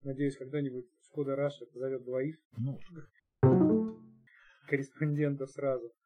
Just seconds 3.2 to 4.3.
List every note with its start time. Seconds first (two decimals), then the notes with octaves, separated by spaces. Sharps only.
3.43 C3
3.52 F#3
3.60 D#4
3.69 A3